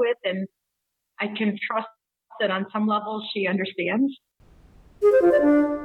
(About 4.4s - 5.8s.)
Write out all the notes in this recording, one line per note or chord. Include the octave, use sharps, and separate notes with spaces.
G#4
C5
F4
D5
D4